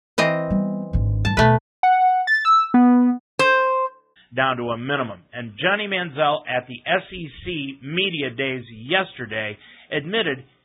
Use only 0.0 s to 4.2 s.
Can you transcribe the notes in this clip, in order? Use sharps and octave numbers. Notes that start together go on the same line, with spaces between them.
E3 C4 D#5
G3 B3
G#1 D3
G2 A5
D#2 B2 A3 B4
F#5
A6
E6
B3
C5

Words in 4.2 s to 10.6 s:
down to a minimum. And Johnny Manziel at the SEC media days yesterday admitted